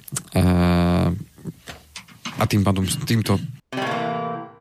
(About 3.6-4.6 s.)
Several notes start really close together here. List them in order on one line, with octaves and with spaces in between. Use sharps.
C3 G3 A2 A#3 E3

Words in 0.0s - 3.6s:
e, a tým pádom týmto